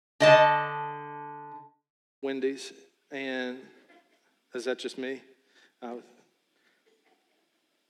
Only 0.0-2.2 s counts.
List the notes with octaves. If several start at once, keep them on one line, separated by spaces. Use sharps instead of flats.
D3 D#5 A5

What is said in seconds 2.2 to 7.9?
Wendy's. And is that just me? Uh,